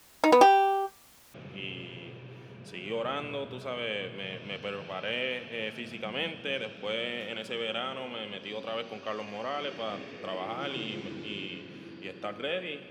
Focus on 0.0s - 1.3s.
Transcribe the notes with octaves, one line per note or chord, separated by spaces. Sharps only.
D#4
B3
G4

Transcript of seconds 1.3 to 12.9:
y seguí orando, tú sabes, me, preparé eh, físicamente. Después en ese verano me metí otra vez con Carlos Morales para trabajar y, y- y estar ready.